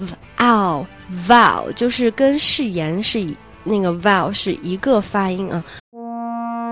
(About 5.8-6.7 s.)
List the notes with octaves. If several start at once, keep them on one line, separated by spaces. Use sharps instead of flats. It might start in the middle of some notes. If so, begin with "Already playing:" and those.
A#3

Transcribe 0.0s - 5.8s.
vowel vowel 就是跟誓言是一 那个 vowel 是一个发音啊